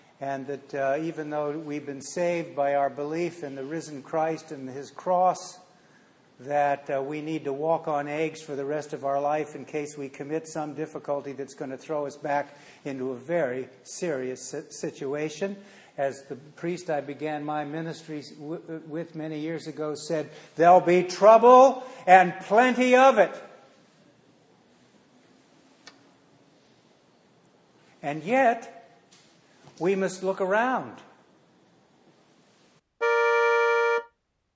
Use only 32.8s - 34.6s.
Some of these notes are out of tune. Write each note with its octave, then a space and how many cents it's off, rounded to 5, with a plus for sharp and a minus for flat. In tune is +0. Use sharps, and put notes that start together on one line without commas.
A#4 +5 D5 +0